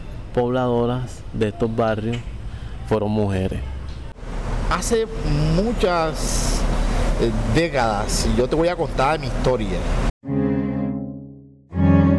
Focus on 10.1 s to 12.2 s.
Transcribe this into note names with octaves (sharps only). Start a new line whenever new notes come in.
D#2 C#3 G#3 C4
F2 D#3 G3 C#4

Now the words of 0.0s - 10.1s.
pobladoras de estos barrios fueron mujeres. Hace muchas eh, décadas, yo te voy a contar mi historia.